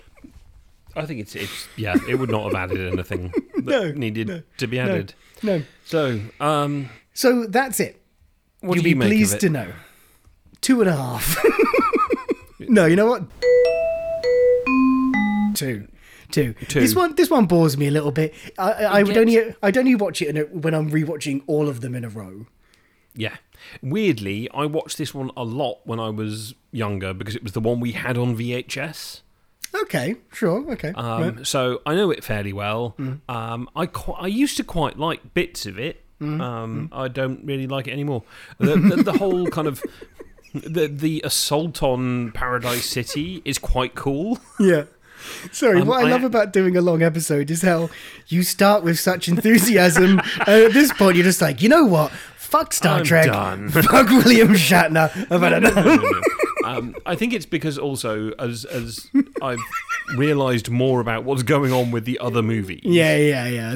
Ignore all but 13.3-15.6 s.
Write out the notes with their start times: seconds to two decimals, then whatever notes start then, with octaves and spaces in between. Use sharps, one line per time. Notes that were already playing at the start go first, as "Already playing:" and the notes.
13.42 B4
13.65 E5
14.24 B4
14.67 C4
15.14 G#3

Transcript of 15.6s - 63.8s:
Two. Two. Two. This one, this one bores me a little bit. I, I, I would only, I'd only watch it in a, when I'm rewatching all of them in a row. yeah. Weirdly, I watched this one a lot when I was younger because it was the one we had on VHS. Okay, sure, okay. Um, right. So I know it fairly well. Mm. Um, I qu- I used to quite like bits of it. Mm. Um, I don't really like it anymore. The, the, the whole kind of the the assault on Paradise City is quite cool. Yeah. Sorry, Um, what I, I- love about doing a long episode is how you start with such enthusiasm, and at this point you're just like, you know what? Fuck Star I'm Trek. done. Fuck William Shatner. I've had enough. Um, I think it's because also as as I've realised more about what's going on with the other movies. Yeah, yeah, yeah.